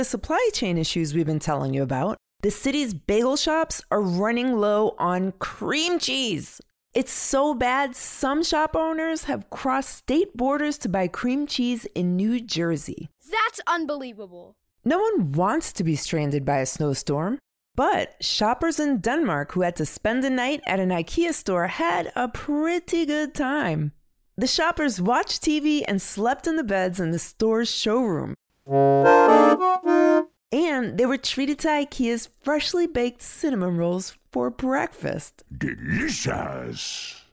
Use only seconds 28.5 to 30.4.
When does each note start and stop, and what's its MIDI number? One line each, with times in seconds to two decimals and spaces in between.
28.69 29.02 49
29.04 29.26 62
29.04 29.26 65
29.04 29.26 70
29.04 29.26 72
29.27 29.52 58
29.27 29.52 62
29.27 29.52 63
29.27 29.52 68
29.27 29.52 69
29.27 29.52 74
29.59 29.75 66
29.85 30.18 63
29.85 30.18 65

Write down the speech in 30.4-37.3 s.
and they were treated to IKEA's freshly baked cinnamon rolls for breakfast. Delicious.